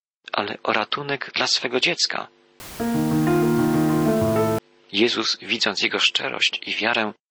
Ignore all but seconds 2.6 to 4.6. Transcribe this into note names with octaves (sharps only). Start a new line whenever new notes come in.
A#3
D#3
D#3
F4
A#3
D#3
D#3
F4
A3
A2
A4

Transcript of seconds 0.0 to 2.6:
ale o ratunek dla swego dziecka.